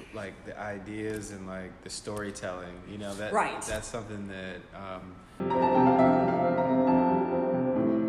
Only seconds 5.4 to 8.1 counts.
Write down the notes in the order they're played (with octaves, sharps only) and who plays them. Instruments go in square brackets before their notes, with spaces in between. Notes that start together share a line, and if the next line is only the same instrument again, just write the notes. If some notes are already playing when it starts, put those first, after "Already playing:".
Already playing: [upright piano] F2 C3 G3
C4 A#5
A5
C3 G5
F5
F2 E5
G3
F5
C4
A#5
C3
F2 A5
G3
C4
C3
A2